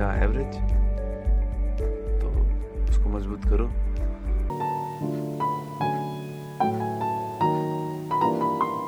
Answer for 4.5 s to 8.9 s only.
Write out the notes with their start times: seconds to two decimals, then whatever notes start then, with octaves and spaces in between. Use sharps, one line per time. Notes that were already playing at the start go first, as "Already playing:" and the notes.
Already playing: D3 F#3 A#3 A#5
4.60 A5
5.01 D3 F#3 A3 D4 F4
5.40 B5
5.80 D3 F#3 A3 C#4 G#5
6.60 A2 F#3 A3 G5
6.80 G#5
7.01 A5
7.41 D#3 F#3 A#3 D#4 A#5
8.11 B5
8.21 E3 G3 A#3 D4 F4 A#5
8.41 B5
8.61 C6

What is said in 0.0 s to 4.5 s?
कहा एवरेज तो उसको मज़बूत करो।